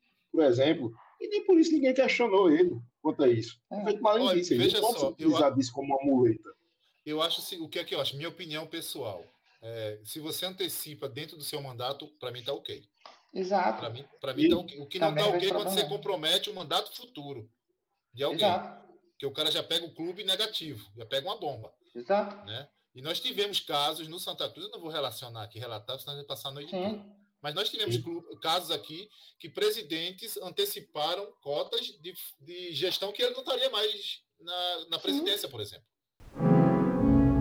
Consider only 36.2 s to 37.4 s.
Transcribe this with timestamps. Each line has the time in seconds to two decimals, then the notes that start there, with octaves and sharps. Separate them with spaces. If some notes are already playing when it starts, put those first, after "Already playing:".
36.35 C#3 E3 F#3 A3 B3 C4
36.97 F1 B1 A3 C#4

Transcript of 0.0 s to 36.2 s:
por exemplo. E nem por isso ninguém questionou ele quanto a isso. É. Olha, veja não pode só, utilizar disso como uma muleta. Eu acho assim, o que é que eu acho? Minha opinião pessoal. É, se você antecipa dentro do seu mandato, para mim tá ok. Exato. Para mim, para mim tá ok. O que não tá não ok é quando você compromete o mandato futuro de alguém. Exato. Que o cara já pega o clube negativo, já pega uma bomba, Exato. né? E nós tivemos casos no Santa Cruz, eu não vou relacionar aqui, relatar, senão a gente vai passar a noite. Sim. Mas nós tivemos casos aqui que presidentes anteciparam cotas de, de gestão que ele não estaria mais na, na presidência, por exemplo.